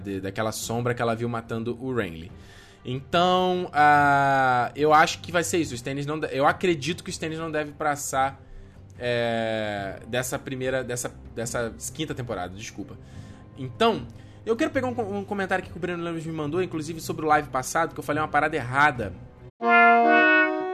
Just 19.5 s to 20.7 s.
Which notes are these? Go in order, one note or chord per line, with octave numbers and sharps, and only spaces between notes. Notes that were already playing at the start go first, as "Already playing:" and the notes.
A#3 F4
D#4 F#4
F#4